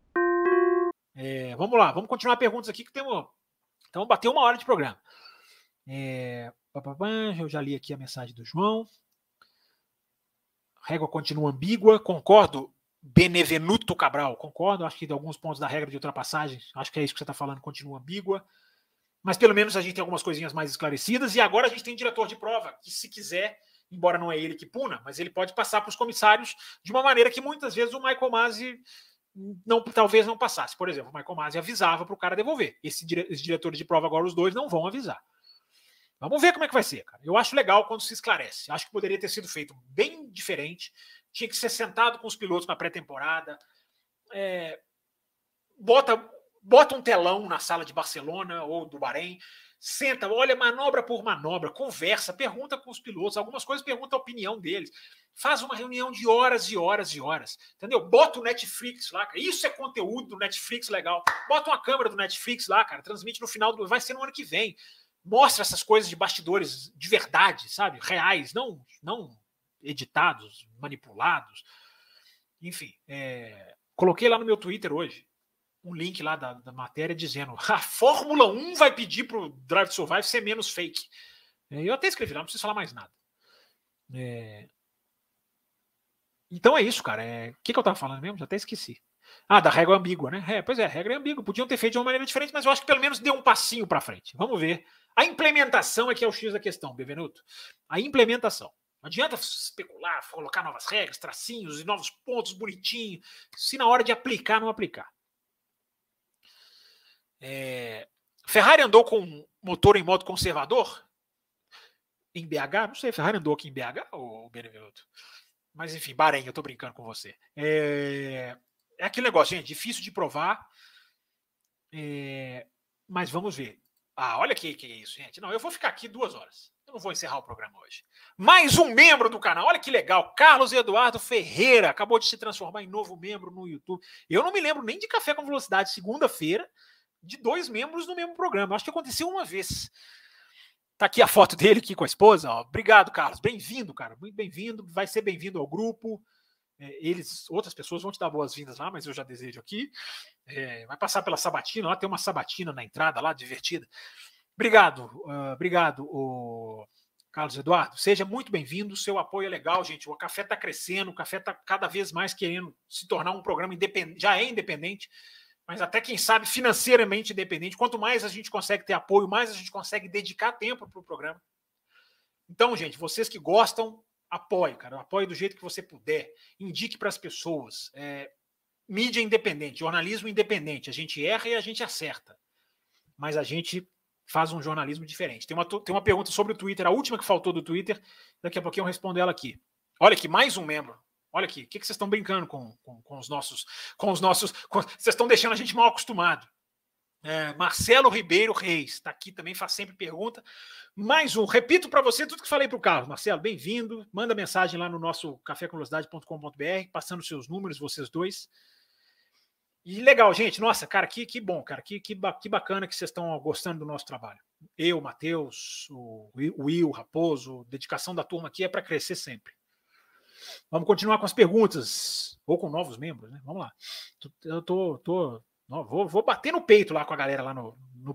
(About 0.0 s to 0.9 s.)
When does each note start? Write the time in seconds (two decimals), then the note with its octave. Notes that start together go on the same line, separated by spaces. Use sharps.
0.16 F4
0.45 F#4
0.52 F4